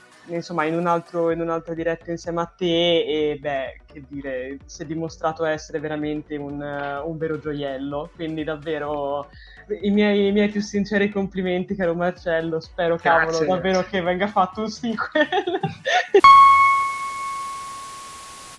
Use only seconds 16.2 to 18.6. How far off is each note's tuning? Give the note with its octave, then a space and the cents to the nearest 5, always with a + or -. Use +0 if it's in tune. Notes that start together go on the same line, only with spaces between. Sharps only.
C#6 -15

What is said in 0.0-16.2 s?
insomma in, un altro, in un'altra diretta insieme a te e beh, che dire, si è dimostrato essere veramente un, un vero gioiello, quindi davvero i miei, i miei, più sinceri complimenti, caro Marcello. Spero, Grazie. cavolo, davvero che venga fatto un sequel.